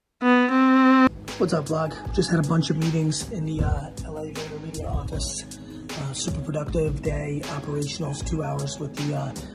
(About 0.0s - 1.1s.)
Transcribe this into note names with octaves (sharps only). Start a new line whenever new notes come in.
B3
C4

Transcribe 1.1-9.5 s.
What's up, vlog? Just had a bunch of meetings in the uh, LA VaynerMedia office. Uh, super productive day, operationals, two hours with the uh,